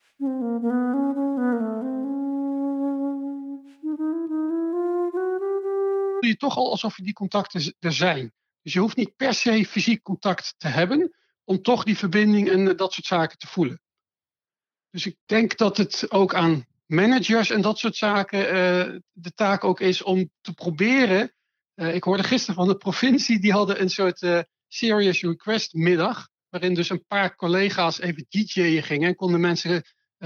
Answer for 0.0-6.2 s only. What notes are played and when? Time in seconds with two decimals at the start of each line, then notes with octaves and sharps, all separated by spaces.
0.20 C#4
0.27 C4
0.41 A#3
0.62 A#3
0.70 B3
0.94 C#4
1.15 C#4
1.37 B3
1.53 A#3
1.60 A3
1.82 C4
2.04 C#4
3.83 D#4
3.93 D4
3.97 D#4
4.13 E4
4.28 D#4
4.50 E4
4.73 F4
5.13 F4
5.17 F#4
5.40 G4
5.62 G4